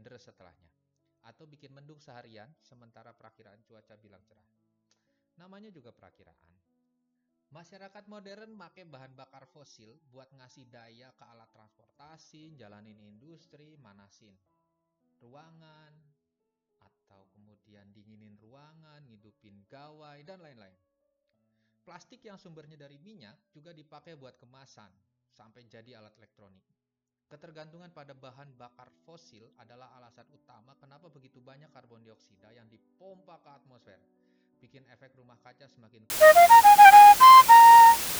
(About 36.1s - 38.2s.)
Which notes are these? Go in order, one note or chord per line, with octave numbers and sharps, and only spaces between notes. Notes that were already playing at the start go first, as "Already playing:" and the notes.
D#5
F5
A#5
G#5
G#5
G5
G#5
C6
A#5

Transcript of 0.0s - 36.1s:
deras setelahnya. Atau bikin mendung seharian, sementara perakiraan cuaca bilang cerah. Namanya juga perakiraan. Masyarakat modern make bahan bakar fosil buat ngasih daya ke alat transportasi, jalanin industri, manasin ruangan, atau kemudian dinginin ruangan, ngidupin gawai, dan lain-lain. Plastik yang sumbernya dari minyak juga dipakai buat kemasan, sampai jadi alat elektronik. Ketergantungan pada bahan bakar fosil adalah alasan utama kenapa begitu banyak karbon dioksida yang dipompa ke atmosfer, bikin efek rumah kaca semakin